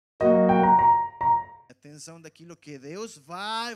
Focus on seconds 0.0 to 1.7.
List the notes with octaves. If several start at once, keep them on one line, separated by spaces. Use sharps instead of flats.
F#3 A#3 F#4 D#5
G5
A#5
A#5
A#5